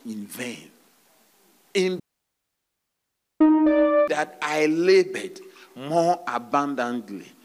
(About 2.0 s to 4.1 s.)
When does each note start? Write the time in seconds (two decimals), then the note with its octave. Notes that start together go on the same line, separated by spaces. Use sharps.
3.40 D#4
3.66 D5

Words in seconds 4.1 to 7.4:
that I labored more abundantly